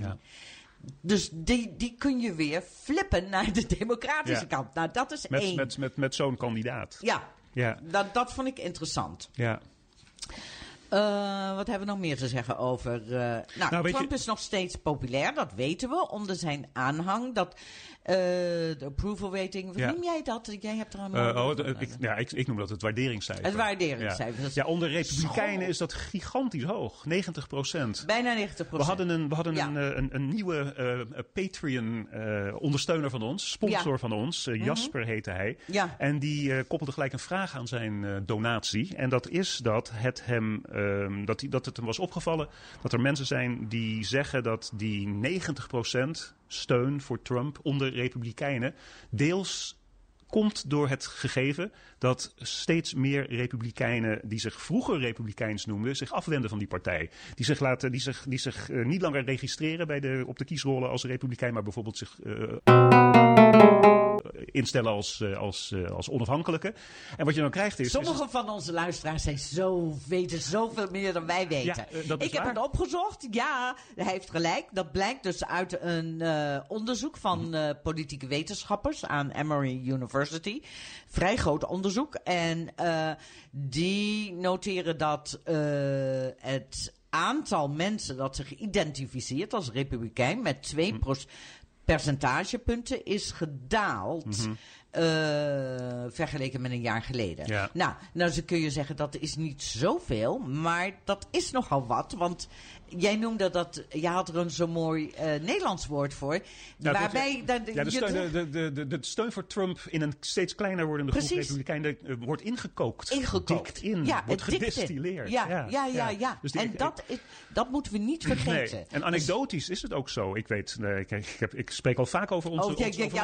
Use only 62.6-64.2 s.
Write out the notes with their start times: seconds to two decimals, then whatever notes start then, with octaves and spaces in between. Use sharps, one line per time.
62.67 B2 C4
62.92 B3
63.14 B2 A#3
63.37 A3
63.53 A3
63.59 G3 G#3
63.83 G#3